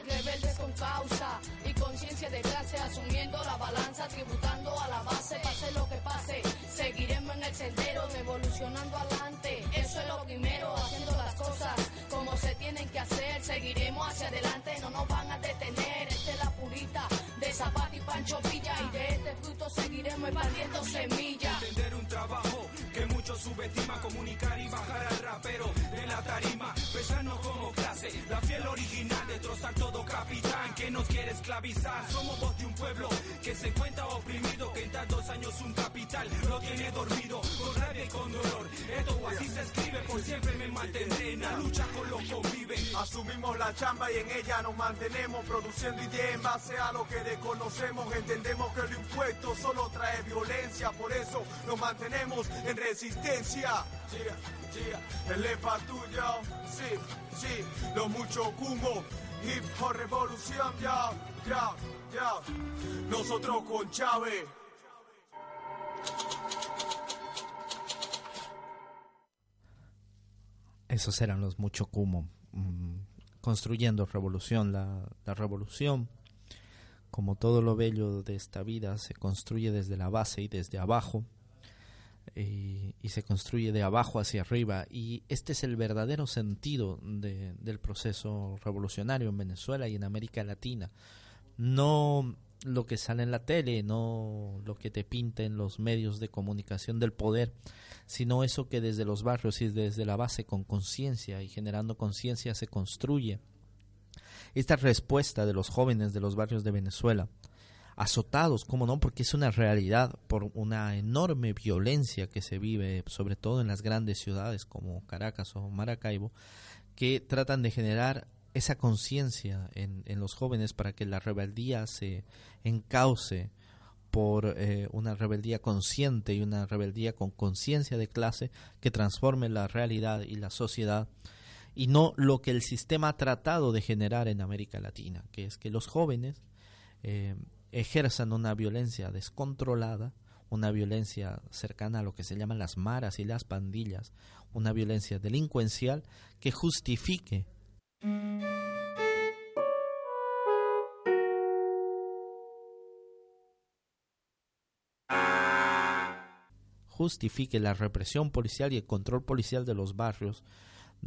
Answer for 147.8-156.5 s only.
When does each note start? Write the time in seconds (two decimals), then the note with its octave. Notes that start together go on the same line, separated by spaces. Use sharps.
148.03 G#3
148.42 D5
148.97 A4
149.57 C#5 D5
150.04 B4
150.46 G#4
151.06 F#4 A#4
155.10 F#2 C3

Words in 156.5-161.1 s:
justifique la represión policial y el control policial de los barrios